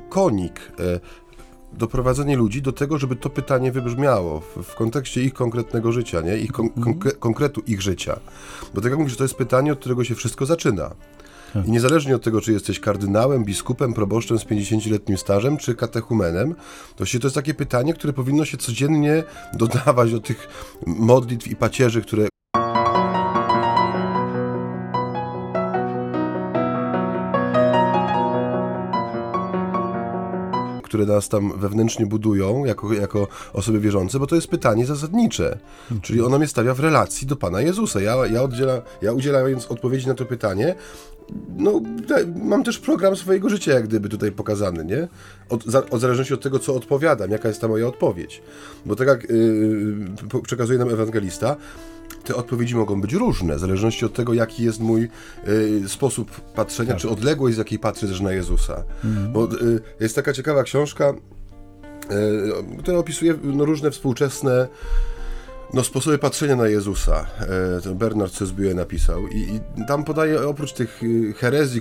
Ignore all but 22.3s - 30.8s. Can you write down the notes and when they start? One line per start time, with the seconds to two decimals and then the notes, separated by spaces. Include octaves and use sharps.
22.54 A#2 C#6
22.75 A#2 B5
22.86 C#6
22.95 F#3 B5
23.14 F#3 A#5
23.34 A#2 C#6
23.49 A#2 B5
23.63 A#5
23.75 F#3 B5
23.94 F#3
24.15 B2 B5
24.34 B2
24.54 F#3
24.74 F#3
24.94 B2 B5
25.14 B2 G#5
25.34 F#3
25.54 F#3 E5
25.74 B2 F#4
25.94 B2
26.14 F#3 D#4
26.35 F#3
26.54 B2 E4
26.74 B2
26.94 F#3
27.14 F#3
27.34 B2 C#5
27.53 B2 D#5
27.73 F#3 A#5
27.94 F#3 G#5
28.08 G#5
28.14 B2 A#5
28.33 B2
28.53 F#3
28.74 F#3
28.93 A#2 B5
29.14 A#2
29.34 F#3 C#6
29.53 F#3
29.74 A#2 C#6
29.94 A#2
30.14 F#3
30.33 F#3
30.53 B2 B5